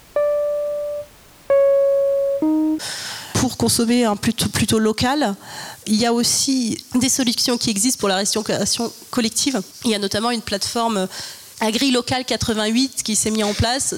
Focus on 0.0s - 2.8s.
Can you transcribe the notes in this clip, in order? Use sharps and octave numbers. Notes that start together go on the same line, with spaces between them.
D5
C#5
D#4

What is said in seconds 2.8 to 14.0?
pour consommer un plutôt, plutôt local. Il y a aussi des solutions qui existent pour la restauration collective. Il y a notamment une plateforme Agri Local 88 qui s'est mis en place.